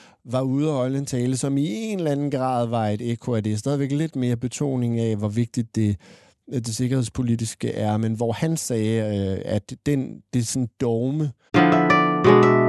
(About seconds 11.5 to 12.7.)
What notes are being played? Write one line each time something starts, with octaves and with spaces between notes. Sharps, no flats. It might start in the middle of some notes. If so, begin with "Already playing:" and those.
D3 F3 B3 E4 F5
E5
D5
B2 G#3 D4
E5